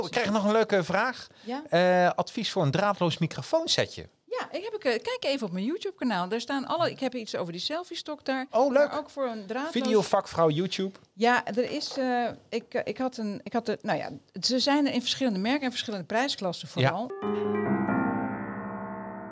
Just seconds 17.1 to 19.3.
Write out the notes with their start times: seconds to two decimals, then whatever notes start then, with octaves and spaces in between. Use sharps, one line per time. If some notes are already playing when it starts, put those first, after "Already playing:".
Already playing: G4
17.22 G#2 G#4
17.45 G#2
17.55 F4
17.66 C2 C3
17.88 A#1 A#2 C4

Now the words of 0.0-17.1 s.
Oh, ik krijg nog een leuke vraag. Ja? Eh, advies voor een draadloos microfoonsetje. Ja, ik heb, ik, eh, kijk even op mijn YouTube kanaal. Daar staan alle, ik heb iets over die selfie stok daar. Oh, leuk. Maar ook voor een draadloos... Videovakvrouw YouTube. Ja, er is, eh, ik, ik had een, ik had de, nou ja, ze zijn er in verschillende merken en verschillende prijsklassen vooral.